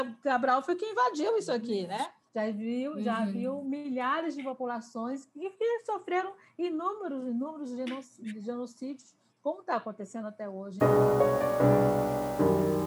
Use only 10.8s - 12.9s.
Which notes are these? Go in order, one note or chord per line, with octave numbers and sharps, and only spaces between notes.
C2 B2 G#3 B3 D4 D#5
C#5
D5
C2 B2 G#3 B3 D4
F#2 D#3 G3